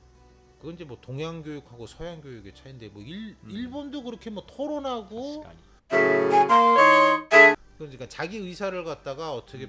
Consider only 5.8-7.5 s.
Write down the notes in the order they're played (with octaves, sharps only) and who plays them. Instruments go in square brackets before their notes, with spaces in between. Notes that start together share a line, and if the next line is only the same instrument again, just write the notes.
[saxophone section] F#2 A2 C#3 [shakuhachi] E5
[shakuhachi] G#5
[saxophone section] A#3 [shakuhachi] C6
[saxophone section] E3 D#4 C#5
[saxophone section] D3 A3 G#4 [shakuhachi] E5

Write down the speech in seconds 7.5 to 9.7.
그러니까 자기 의사를 갖다가 어떻게 음.